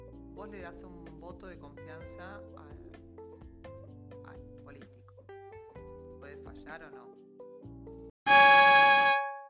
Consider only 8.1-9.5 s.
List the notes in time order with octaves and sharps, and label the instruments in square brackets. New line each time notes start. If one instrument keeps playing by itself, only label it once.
[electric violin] C#5 G#5